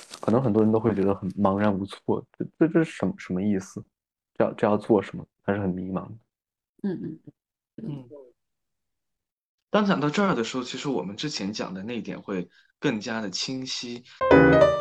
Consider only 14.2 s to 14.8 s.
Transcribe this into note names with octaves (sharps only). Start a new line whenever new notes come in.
C5
D#2 C#3 E3 B4
D#5
D5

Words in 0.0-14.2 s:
可能很多人都会觉得很茫然无措。这这这是什么什么意思？这要这要做什么？还是很迷茫的。嗯嗯嗯。当讲到这儿的时候，其实我们之前讲的那一点会更加的清晰，